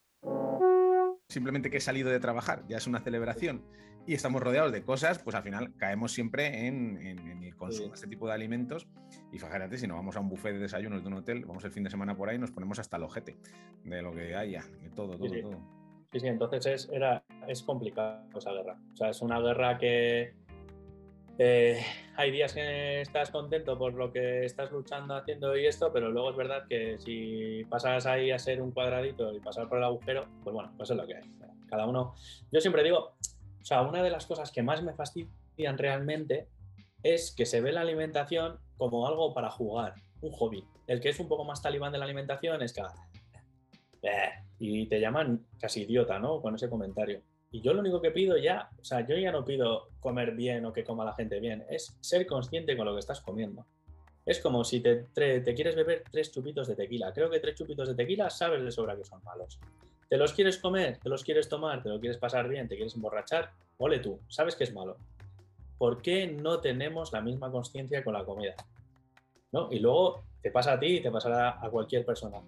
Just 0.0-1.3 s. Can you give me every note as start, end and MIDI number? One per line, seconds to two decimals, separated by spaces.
0.24 0.58 36
0.24 0.58 48
0.24 0.58 52
0.24 0.58 57
0.24 0.58 60
0.24 0.58 61
0.60 1.07 66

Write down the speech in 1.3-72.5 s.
Simplemente que he salido de trabajar, ya es una celebración, y estamos rodeados de cosas, pues al final caemos siempre en, el consumo de este tipo de alimentos. Y fíjate, si no vamos a un buffet de desayunos de un hotel, vamos el fin de semana por ahí y nos ponemos hasta el ojete de lo que haya, de todo, todo, todo. Sí, sí, entonces es, era, es complicado esa guerra. O sea, es una guerra que eh, hay días que estás contento por lo que estás luchando, haciendo y esto, pero luego es verdad que si pasas ahí a ser un cuadradito y pasar por el agujero, pues bueno, pues es lo que hay. Cada uno. Yo siempre digo, o sea, una de las cosas que más me fastidian realmente es que se ve la alimentación como algo para jugar, un hobby. El que es un poco más talibán de la alimentación es que. Eh, y te llaman casi idiota, ¿no? Con ese comentario. Y yo lo único que pido ya, o sea, yo ya no pido comer bien o que coma la gente bien, es ser consciente con lo que estás comiendo. Es como si te, te, quieres beber tres chupitos de tequila. Creo que tres chupitos de tequila sabes de sobra que son malos. ¿Te los quieres comer? ¿Te los quieres tomar? ¿Te lo quieres pasar bien? ¿Te quieres emborrachar? Ole tú, sabes que es malo. ¿Por qué no tenemos la misma conciencia con la comida? ¿No? Y luego te pasa a ti y te pasará a cualquier persona.